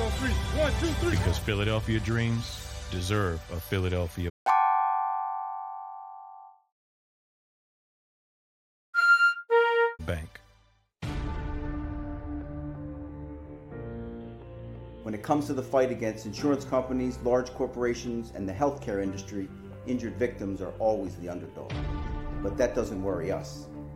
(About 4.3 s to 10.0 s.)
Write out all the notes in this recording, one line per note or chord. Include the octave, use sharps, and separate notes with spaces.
F#5 G5 A5 C6 D6
F6
A#4